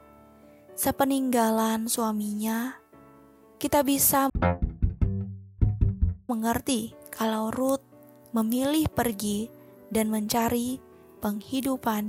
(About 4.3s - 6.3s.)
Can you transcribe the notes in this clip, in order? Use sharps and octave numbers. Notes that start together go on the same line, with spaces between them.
E2
F2
E2
F2
G2
G#2
G2
F2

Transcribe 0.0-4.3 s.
Sepeninggalan suaminya, kita bisa